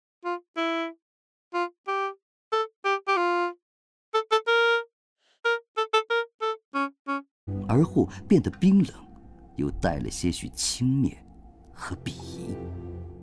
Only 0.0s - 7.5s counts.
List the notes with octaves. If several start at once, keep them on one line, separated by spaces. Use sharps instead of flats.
F4
E4
F4
G4
A4
G4
G4
F4
A4
A4
A#4
A#4
A4
A4
A#4
A4
C#4
C#4